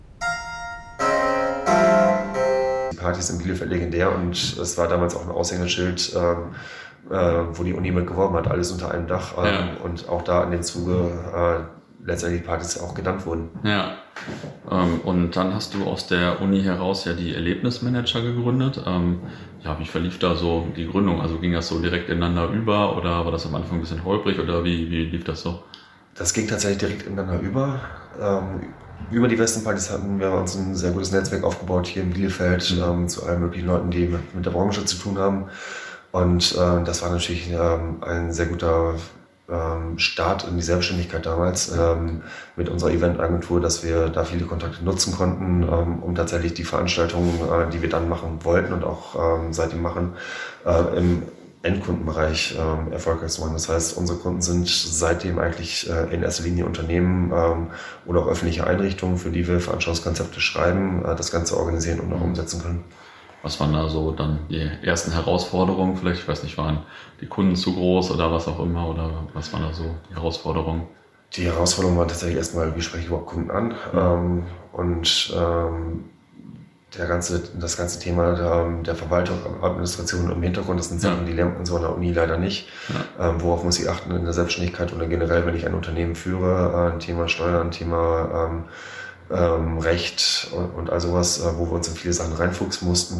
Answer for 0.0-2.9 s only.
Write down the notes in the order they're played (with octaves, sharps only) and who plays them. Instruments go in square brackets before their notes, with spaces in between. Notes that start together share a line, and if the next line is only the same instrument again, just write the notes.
[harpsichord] F5 A#5
C#3 C4 D#4
G2 E3 F3 A3 F4
C3